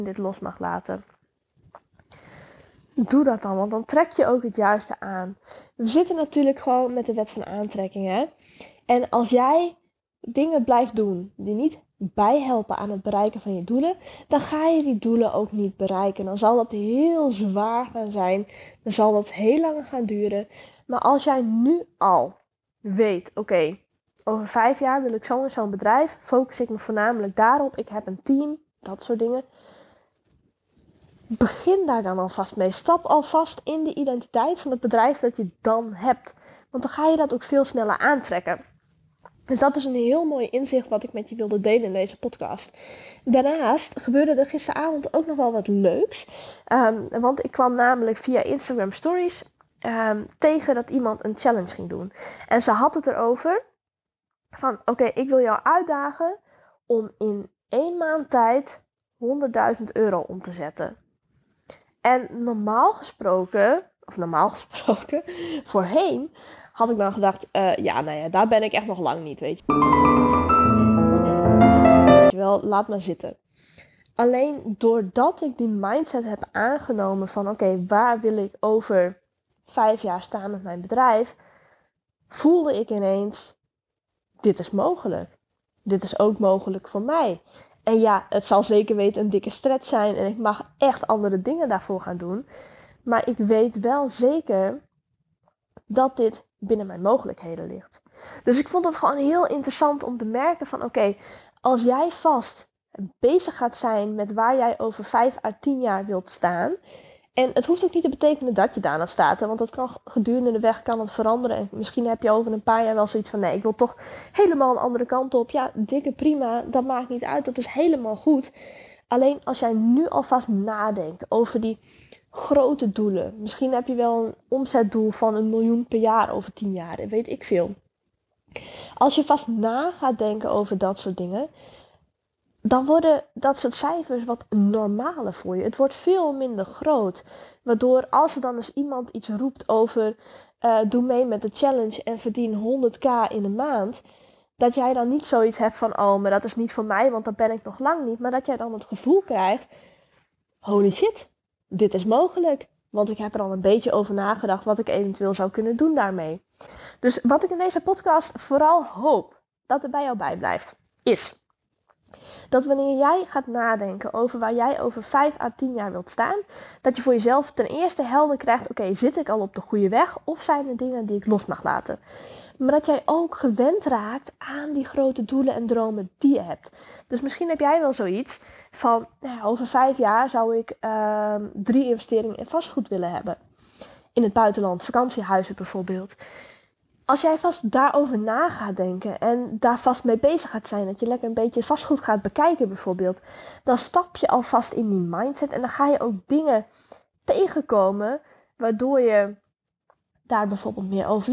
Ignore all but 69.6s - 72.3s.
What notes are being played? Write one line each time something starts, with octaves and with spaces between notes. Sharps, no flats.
D3 D6
E2 C6
B5
E2 D6
E2 D6
E2 D6
E2 E6
A2
A2
E3
F3
F3
A2
F2 F5
F3
E5
F2
C3 D5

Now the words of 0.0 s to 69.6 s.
dit los mag laten. Doe dat dan, want dan trek je ook het juiste aan. We zitten natuurlijk gewoon met de wet van aantrekking. Hè? En als jij dingen blijft doen die niet bijhelpen aan het bereiken van je doelen, dan ga je die doelen ook niet bereiken. Dan zal dat heel zwaar gaan zijn. Dan zal dat heel lang gaan duren. Maar als jij nu al weet, oké, over vijf jaar wil ik zo en zo'n bedrijf. Focus ik me voornamelijk daarop. Ik heb een team, dat soort dingen. Begin daar dan alvast mee. Stap alvast in de identiteit van het bedrijf dat je dan hebt. Want dan ga je dat ook veel sneller aantrekken. Dus dat is een heel mooi inzicht wat ik met je wilde delen in deze podcast. Daarnaast gebeurde er gisteravond ook nog wel wat leuks. Um, want ik kwam namelijk via Instagram Stories um, tegen dat iemand een challenge ging doen. En ze had het erover van oké, ik wil jou uitdagen om in één maand tijd 100.000 euro om te zetten. En normaal gesproken, of normaal gesproken, voorheen had ik dan gedacht, uh, ja, nou ja, daar ben ik echt nog lang niet, weet